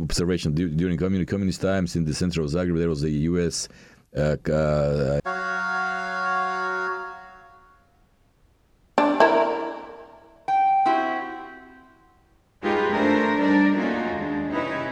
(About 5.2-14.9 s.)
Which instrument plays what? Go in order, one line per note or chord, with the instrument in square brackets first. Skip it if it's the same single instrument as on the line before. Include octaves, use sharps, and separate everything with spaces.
[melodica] F#3 F#4 C#5 F5
[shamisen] D4
E4 A#4
[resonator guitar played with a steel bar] G5
C4 E4 F#4 G4
[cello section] G#3 D#4 F4 G4 G#4 B4
A3 D4 A#4 C5
G3 D4 D#4 A#4 D5
A3 A#3 C#4 D#4 F4 F#4
D#2 G#3 D4
C3 C#4 D#4 E4 B4